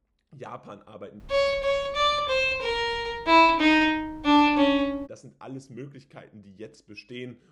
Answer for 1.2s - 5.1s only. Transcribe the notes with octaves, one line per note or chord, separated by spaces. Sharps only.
C#5
C#5
D5
C5
A#4
E4
D#4
D4
C#4